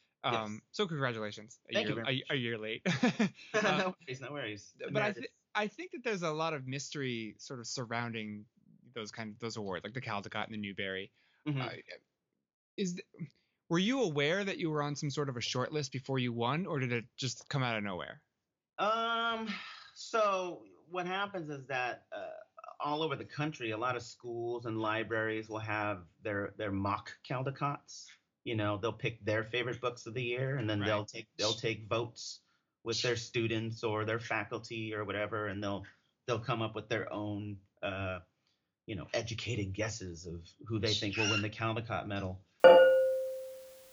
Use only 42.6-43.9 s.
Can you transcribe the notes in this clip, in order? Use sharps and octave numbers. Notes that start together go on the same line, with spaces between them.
C5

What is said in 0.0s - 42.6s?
Um, So congratulations. A Thank year, you very a, a year late. Uh, no worries, no worries. but I th- I think that there's a lot of mystery sort of surrounding those kind of those awards, like the Caldecott and the Newbery. Mhm. Uh, is th- were you aware that you were on some sort of a short list before you won, or did it just come out of nowhere? Um, so what happens is that uh, all over the country, a lot of schools and libraries will have their their mock Caldecotts. You know, they'll pick their favorite books of the year, and then they'll take they'll take votes with their students or their faculty or whatever, and they'll they'll come up with their own uh, you know educated guesses of who they think will win the Caldecott medal.